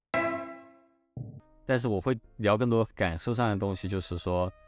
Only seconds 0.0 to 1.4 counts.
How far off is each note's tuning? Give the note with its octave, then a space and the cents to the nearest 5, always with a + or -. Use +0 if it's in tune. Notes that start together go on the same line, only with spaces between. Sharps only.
C4 +45 E4 +35 E5 +0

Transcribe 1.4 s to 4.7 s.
但是我会聊更多感受上的东西，就是说。